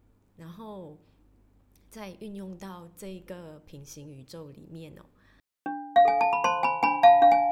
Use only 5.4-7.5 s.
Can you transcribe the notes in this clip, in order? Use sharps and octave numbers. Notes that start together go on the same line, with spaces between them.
D4
F5
A4 G#5
A5
B5
C5 A5 C6
G#5 B5
D4 G#5 B5
F5 A5
D4 F5
G#5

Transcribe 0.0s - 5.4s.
然后再运用到这个平行宇宙里面哦，